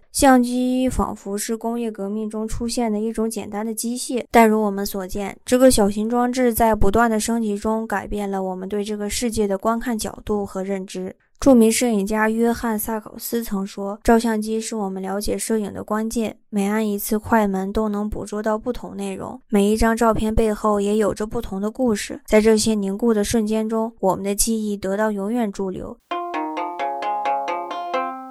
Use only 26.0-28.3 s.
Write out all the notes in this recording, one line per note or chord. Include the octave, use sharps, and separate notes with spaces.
F4
D#3
F3
C#3
G#3
C#3
F3
F4
C4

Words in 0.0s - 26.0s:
相机仿佛是工业革命中出现的一种简单的机械，但如我们所见，这个小型装置在不断的升级中改变了我们对这个世界的观看角度和认知。著名摄影家约翰·萨考斯曾说：“照相机是我们了解摄影的关键。每按一次快门，都能捕捉到不同内容。每一张照片背后也有着不同的故事。在这些凝固的瞬间中，我们的记忆得到永远驻留。